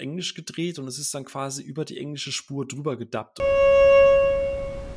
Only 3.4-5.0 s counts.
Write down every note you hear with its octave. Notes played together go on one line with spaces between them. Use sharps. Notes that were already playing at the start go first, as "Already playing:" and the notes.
Already playing: C#5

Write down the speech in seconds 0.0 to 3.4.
Englisch gedreht und es ist dann quasi über die englische Spur drüber gedappt.